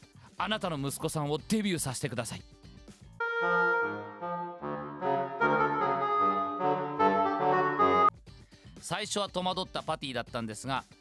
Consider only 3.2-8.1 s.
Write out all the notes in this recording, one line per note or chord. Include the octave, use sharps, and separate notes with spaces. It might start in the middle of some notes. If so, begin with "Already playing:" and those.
Already playing: A#4
F3
G#2
F3
D2
C#3 F#3
D2 A#4
A4
C#3 F#3 G#4
G#4
G2
D3 F#3
G2 A4
G4
D3 F#3
F#4
F#2 G#4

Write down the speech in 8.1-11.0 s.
最初は戸惑ったパティだったんですが